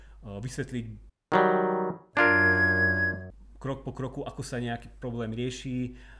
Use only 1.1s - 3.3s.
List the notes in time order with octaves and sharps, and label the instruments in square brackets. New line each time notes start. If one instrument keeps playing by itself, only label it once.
[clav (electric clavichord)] D#3 F#3 G3
[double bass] F#2 [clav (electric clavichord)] D4 F4 A#4 [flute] G#6